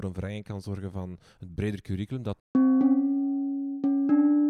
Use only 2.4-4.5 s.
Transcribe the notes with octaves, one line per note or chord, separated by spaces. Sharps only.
C4
C#4
C#4
D4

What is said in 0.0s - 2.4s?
een verenging kan zorgen van het breder curriculum, dat